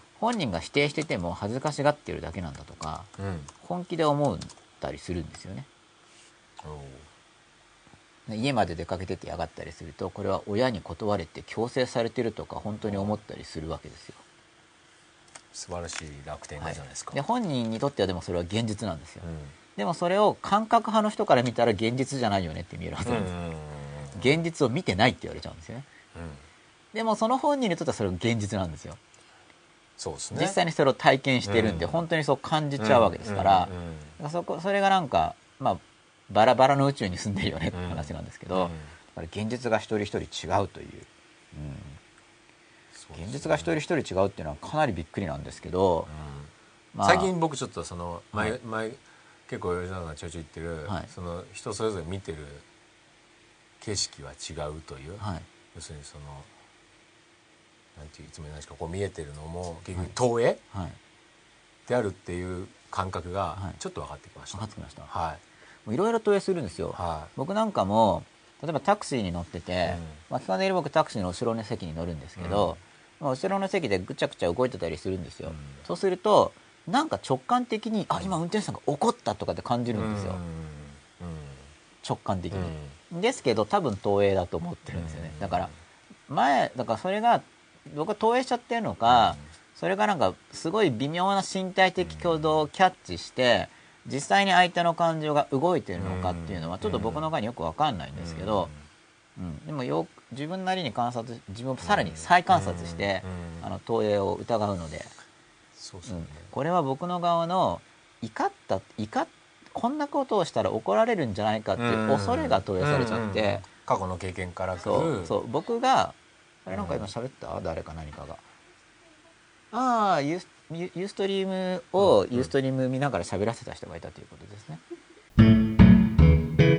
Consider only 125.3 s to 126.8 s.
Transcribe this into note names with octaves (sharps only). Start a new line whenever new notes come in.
B1 A2 F#3 A3
B1 A2 F#3 A3
D#2 C#3 E3
C#3 E3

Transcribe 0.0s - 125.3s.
本人が否定してても恥ずかしがってるだけなんだとかうん。うん本気で思ったりするんですよね家まで出かけてってやがったりするとこれは親に断れて強制されてるとか本当に思ったりするわけですよ、素晴らしい楽天じゃないですか、で本人にとってはでもそれは現実なんですよ、うん。でもそれを感覚派の人から見たら現実じゃないよねって見えるはずなんです、現実を見てないって言われちゃうんですよね。うん。でもその本人にとってはそれが現実なんですよ。そうですね。実際にそれを体験してるんで、うん。本当にそう感じちゃうわけですからそこそれがなんかまあバラバラの宇宙に住んでるよねって話なんですけど、うん。現実が一人一人違うという、うん、現実が一人一人違うっていうのはかなりびっくりなんですけど、まあ最近僕ちょっとその前,、はい。前結構吉田さんがちょいちょい言ってる、はい。その人それぞれ見てる景色は違うという、はい。要するにそのなんていういつも言いますかこう見えてるのも結局投影はい。であるっていう感覚がはい。ちょっと分かってきました、分かってきました。はいいろいろ投影するんですよ、は僕なんかも例えばタクシーに乗ってて、うん。まあ、基本的に僕タクシーの後ろの席に乗るんですけど、まあ、後ろの席でぐちゃぐちゃ動いてたりするんですよ、うん。そうするとなんか直感的にあ今運転手さんが怒ったとかって感じるんですよ、直感的に、ですけど多分投影だと思ってるんですよね、だから前だからそれが僕は投影しちゃってるのか、それがなんかすごい微妙な身体的挙動をキャッチして実際に相手の感情が動いてるのかっていうのはちょっと僕の中によく分かんないんですけど、うん、でもよ自分なりに観察自分をさらに再観察して、あの投影を疑うので、うんそうそうね、これは僕の側の怒った怒っこんなことをしたら怒られるんじゃないかっていう恐れが投影されちゃって、過去の経験から来そう。るそう。僕があれなんか今喋った？誰か何かが。ああユースユユーストリームをユーストリーム見ながら喋らせた人がいたということですね、